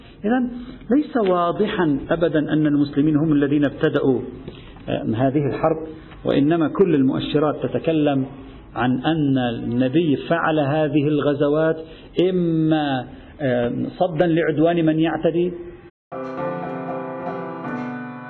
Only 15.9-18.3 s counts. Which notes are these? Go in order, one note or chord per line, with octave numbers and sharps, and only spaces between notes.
C3 E3
D3 F3
C3 E3
C3 E3
F3
C3 E3
B2 D3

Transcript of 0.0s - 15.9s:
إذا ليس واضحا أبدا أن المسلمين هم الذين ابتدأوا آه، هذه الحرب وإنما كل المؤشرات تتكلم عن أن النبي فعل هذه الغزوات إما آه، صدا لعدوان من يعتدي